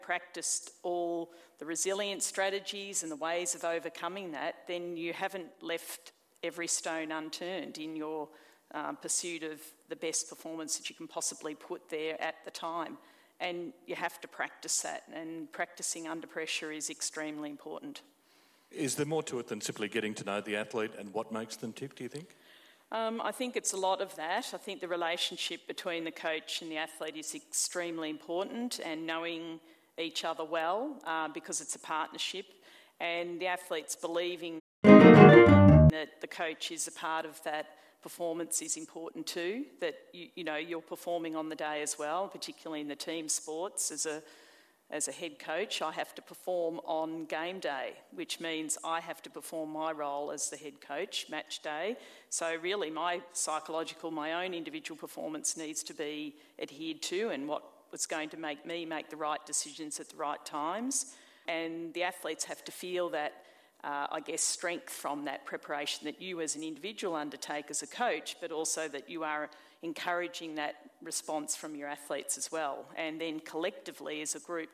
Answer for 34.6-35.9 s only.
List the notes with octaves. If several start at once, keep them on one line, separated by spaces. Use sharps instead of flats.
G#3 C4 D#4
F#3 A3 A#3 D#4
D#3 F#3 G#3 A#3 F#4
F4 A#4 D5
G2 D4
D#2